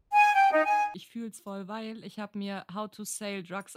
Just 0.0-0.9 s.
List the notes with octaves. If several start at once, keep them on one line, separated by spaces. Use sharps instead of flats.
G#5
G5
D#4
G#5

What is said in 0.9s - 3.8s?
ich fühl's voll, weil ich habe mir How to Sell Drugs